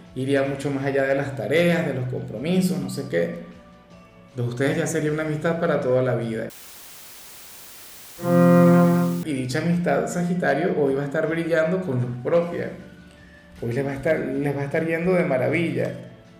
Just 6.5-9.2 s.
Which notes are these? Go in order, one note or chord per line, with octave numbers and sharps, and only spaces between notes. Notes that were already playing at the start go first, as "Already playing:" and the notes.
C3 F3